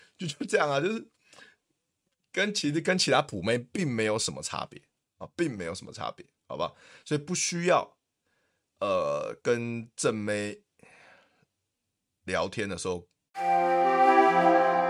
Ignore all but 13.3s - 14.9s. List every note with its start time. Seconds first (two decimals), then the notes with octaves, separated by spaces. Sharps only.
13.36 F3 G5
13.60 C4
13.84 G4
14.06 E4
14.29 F3
14.52 C4